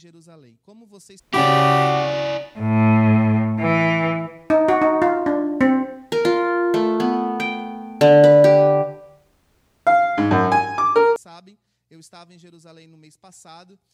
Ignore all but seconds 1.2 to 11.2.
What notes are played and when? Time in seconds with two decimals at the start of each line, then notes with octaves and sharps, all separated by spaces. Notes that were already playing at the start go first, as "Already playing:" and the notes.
1.34 C#3 E4 F#4 G4 D5
2.60 A2
3.60 E3
4.50 D#4
4.68 F#4
4.82 D#4
5.02 F4
5.26 D4
5.61 C4
6.12 A#4
6.25 F4
6.74 A3
7.00 B3
7.40 G5
8.01 D3
8.24 B4
8.44 G4
9.87 F5
10.18 G#2
10.31 F#2
10.52 G#5
10.78 D6
10.96 A#4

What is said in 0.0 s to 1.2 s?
Jerusalém. Como vocês